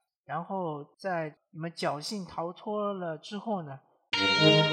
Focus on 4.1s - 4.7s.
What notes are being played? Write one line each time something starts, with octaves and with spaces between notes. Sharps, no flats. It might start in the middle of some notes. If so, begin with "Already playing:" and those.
G2 A#4
D#3 G#3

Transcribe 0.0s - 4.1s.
然后在你们侥幸逃脱了之后呢，